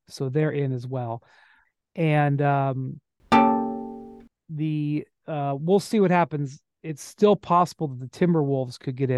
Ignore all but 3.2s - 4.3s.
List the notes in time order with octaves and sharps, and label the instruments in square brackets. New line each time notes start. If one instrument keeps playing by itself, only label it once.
[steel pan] A#3 C#4 G5 [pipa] G4 A4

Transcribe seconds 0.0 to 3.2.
So they're in as well. And um,